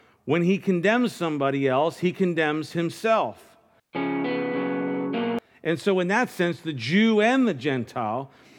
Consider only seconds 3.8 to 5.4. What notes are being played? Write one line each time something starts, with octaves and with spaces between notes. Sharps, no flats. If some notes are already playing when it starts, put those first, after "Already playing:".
C#3 F3 C#4
B3
C#3 F#3
B2 F#3 A#3